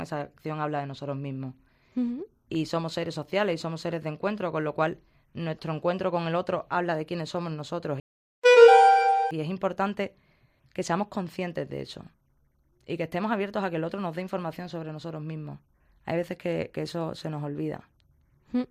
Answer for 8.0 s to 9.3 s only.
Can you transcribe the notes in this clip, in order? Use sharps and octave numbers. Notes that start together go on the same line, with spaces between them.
B4
A#4
G5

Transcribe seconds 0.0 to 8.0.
esa acción habla de nosotros mismos. Y somos seres sociales y somos seres de encuentro, con lo cual nuestro encuentro con el otro habla de quiénes somos nosotros.